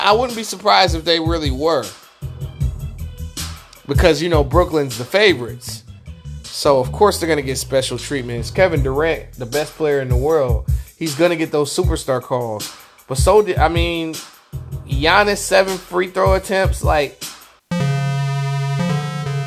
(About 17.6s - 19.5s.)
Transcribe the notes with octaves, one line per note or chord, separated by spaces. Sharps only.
F3
C#3
F3
D3
C#3